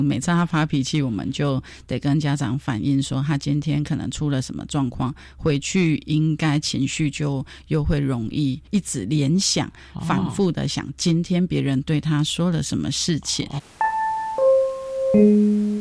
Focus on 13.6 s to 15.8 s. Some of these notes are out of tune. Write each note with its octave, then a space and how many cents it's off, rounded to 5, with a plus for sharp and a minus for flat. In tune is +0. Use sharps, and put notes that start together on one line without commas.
A5 +5
C5 +30
G#3 +10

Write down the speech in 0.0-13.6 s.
每次他发脾气，我们就得跟家长反映说，他今天可能出了什么状况，回去应该情绪就又会容易一直联想，反复的想今天别人对他说了什么事情。